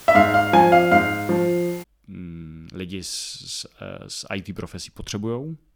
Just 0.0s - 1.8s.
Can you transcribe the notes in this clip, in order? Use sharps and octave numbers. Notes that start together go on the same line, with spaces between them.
E5
G#2 F5
F5
F3 G#5
F5
G#2 F5
F3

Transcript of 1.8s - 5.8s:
um, lidi s, s IT profesí potřebují.